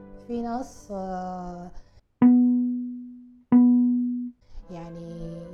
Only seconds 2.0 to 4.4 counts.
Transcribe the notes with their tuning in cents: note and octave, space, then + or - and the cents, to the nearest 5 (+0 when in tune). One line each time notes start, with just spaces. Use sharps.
B3 -5
B3 -10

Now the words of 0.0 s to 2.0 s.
في ناس آه